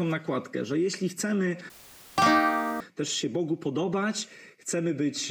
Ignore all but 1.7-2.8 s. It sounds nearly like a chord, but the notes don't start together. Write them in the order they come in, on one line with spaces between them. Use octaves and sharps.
G4 A#3 D#4